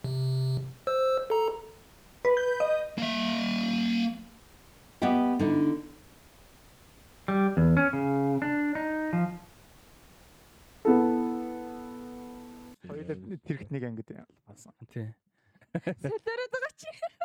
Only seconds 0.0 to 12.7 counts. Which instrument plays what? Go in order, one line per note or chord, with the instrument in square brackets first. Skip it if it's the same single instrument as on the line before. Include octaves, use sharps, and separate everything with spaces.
[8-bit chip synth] C3
C5 E6
A4 A#5
[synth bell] B4
G6
D#5
[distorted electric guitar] A#3 E5
[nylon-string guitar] B3 G4 D#5 E5 G5
D3 D#4 E4
[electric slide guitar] G3
E2
C#4
C#3
D4
D#4
F3
[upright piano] B3 E4 A4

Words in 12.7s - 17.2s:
Хоёулаа тэрэгт нэг ангид алсан. Тий. Сэлэрээд байгаа чи.